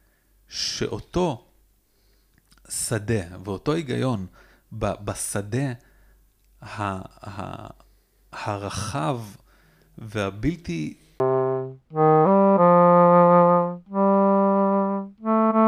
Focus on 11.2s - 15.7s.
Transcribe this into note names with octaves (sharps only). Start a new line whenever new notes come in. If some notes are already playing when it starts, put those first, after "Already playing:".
Already playing: C3
D#3
G3
F3
G3
A3
A3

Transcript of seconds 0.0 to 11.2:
שאותו שדה ואותו היגיון בשדה הרחב והבלתי